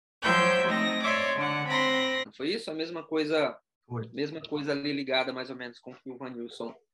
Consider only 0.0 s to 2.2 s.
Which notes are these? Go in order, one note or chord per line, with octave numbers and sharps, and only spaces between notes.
F3 F#3 C5 E5 G5 G6
A3 C4 D#4 A#6
C#5 D5 E5 C6 D6
D3 F#5
C4 B5 C6 A#6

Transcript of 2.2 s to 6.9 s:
Não foi isso? A mesma coisa, foi. mesma coisa ali ligada mais ou menos com o que o Vanilson